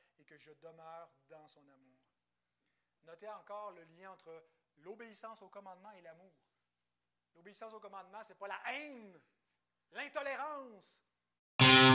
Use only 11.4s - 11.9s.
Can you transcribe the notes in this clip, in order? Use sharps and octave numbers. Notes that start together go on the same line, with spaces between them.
C3